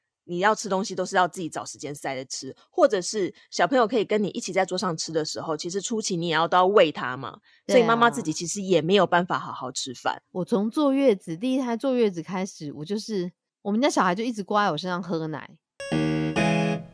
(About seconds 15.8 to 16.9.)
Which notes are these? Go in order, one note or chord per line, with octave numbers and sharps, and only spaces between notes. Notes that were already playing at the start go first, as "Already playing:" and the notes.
Already playing: C#5
D#2
C#3 E3 G#3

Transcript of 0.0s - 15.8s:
你要吃东西都是要自己找时间塞着吃，或者是小朋友可以跟你一起在桌上吃的时候，其实初期你也要都要喂他嘛，所以妈妈自己其实也没有办法好好吃饭。我从坐月子第一胎坐月子开始，我就是我们家小孩就一直挂在我身上喝奶，